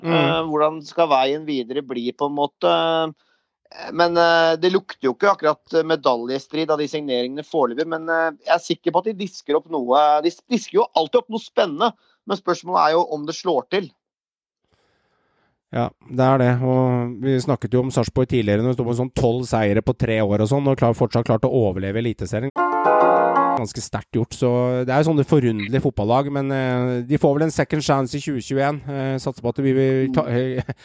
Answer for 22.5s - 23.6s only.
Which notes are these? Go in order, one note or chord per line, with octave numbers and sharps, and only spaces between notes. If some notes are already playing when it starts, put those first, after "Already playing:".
D4 F4 F5
A4
G3 G#3 B4 F5
F3 C#4 F5
A#3
C#4